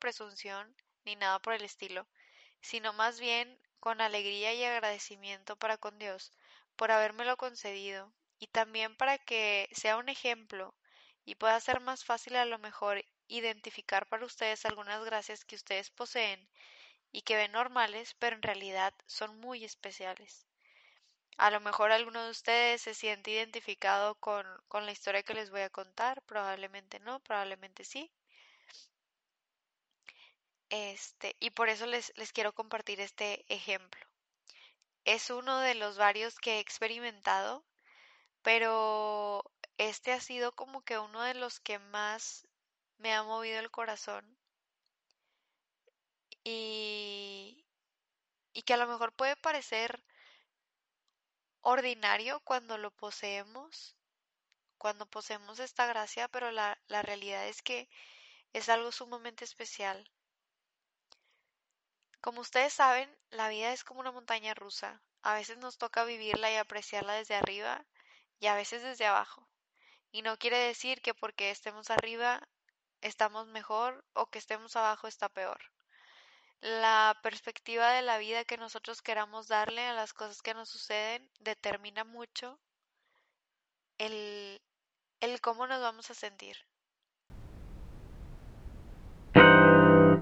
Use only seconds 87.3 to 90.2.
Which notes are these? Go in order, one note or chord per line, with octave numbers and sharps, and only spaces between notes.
G2 E3 D#4 A#4 C5 F#5